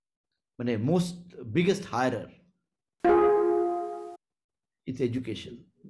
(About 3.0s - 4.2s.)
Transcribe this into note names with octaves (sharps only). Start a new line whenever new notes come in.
F4 G#4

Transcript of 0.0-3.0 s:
মানে most biggest hirer